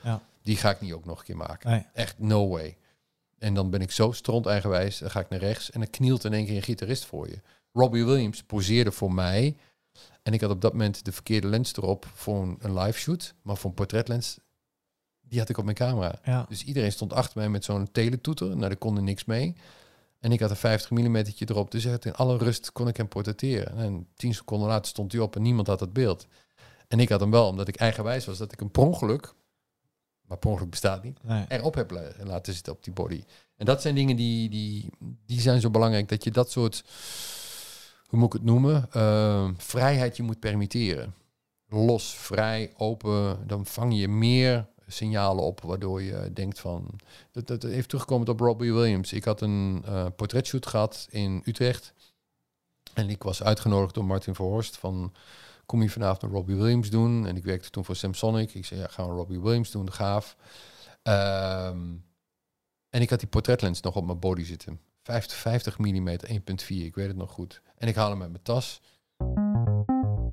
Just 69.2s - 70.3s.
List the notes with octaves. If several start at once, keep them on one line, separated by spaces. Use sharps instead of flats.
B1
G#3
A#2
G#2
C4
G#2
A#1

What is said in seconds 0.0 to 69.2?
Ja. Die ga ik niet ook nog een keer maken. Nee. Echt no way. En dan ben ik zo stront eigenwijs, dan ga ik naar rechts en dan knielt in één keer een gitarist voor je. Robbie Williams poseerde voor mij. En ik had op dat moment de verkeerde lens erop voor een, een live shoot. Maar voor een portretlens, die had ik op mijn camera. Ja. Dus iedereen stond achter mij met zo'n teletoeter. Nou, daar kon er niks mee. En ik had een 50 mm erop. Dus echt in alle rust kon ik hem portretteren. En tien seconden later stond hij op en niemand had dat beeld. En ik had hem wel, omdat ik eigenwijs was, dat ik een per ongeluk, maar per ongeluk bestaat niet, Nee. erop heb la- laten zitten op die body. En dat zijn dingen die, die, die zijn zo belangrijk, dat je dat soort, hoe moet ik het noemen, eh, vrijheid je moet permitteren. Los, vrij, open, dan vang je meer signalen op, waardoor je denkt van... Dat, dat heeft teruggekomen op Robbie Williams. Ik had een eh portretshoot gehad in Utrecht. En ik was uitgenodigd door Martin Verhorst van... Kom je vanavond een Robbie Williams doen? En ik werkte toen voor Samsonic. Ik zei, ja, gaan we Robbie Williams doen, gaaf. Ehm, en ik had die portretlens nog op mijn body zitten. 50, 50 mm, 1.4, ik weet het nog goed. En ik haal hem uit mijn tas.